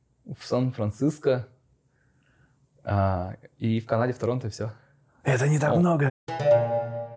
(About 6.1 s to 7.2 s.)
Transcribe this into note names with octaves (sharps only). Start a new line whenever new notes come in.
E3
D3
A#2